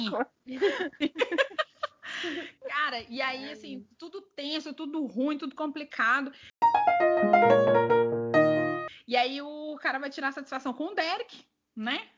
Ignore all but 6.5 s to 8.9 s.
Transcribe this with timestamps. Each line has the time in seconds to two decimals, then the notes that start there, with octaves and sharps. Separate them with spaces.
6.62 A#5
6.74 G#5
6.87 F5
7.00 F4 D#5
7.17 D#5
7.22 G#3
7.33 F5
7.42 A#2 A#4
7.50 C#5
7.67 A#2 C#5
7.74 A#4
7.89 A#2 A#4
8.12 A#2
8.34 D#3 D#5
8.56 F4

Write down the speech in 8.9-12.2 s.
E aí o cara vai tirar satisfação com o Derek, né?